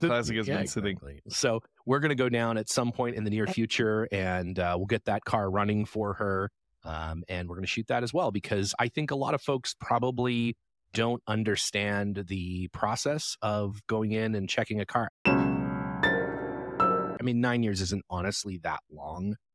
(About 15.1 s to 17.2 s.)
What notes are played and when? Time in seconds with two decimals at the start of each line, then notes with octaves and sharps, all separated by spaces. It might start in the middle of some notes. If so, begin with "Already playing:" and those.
15.25 C#2 B2 F#3 C#4 E7
16.03 A6
16.80 E6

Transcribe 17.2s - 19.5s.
I mean, nine years isn't honestly that long